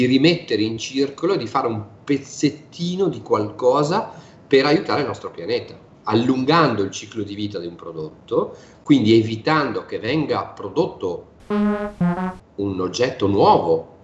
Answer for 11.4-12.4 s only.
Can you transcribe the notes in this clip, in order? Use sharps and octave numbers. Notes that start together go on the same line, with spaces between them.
G#3
F3
F#3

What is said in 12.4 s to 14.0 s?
un oggetto nuovo